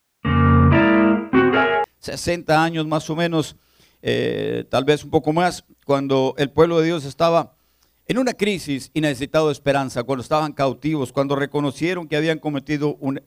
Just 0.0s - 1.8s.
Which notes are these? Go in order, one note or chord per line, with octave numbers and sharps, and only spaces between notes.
F2 C#3 A#3
G#3 A#3 E4 D5 E5 A#5
C4 F#4
G#4 A#4 C#5 D#5 E5 G#5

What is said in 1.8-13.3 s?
60 años más o menos, eh, tal vez un poco más, cuando el pueblo de Dios estaba en una crisis y necesitado esperanza, cuando estaban cautivos, cuando reconocieron que habían cometido un,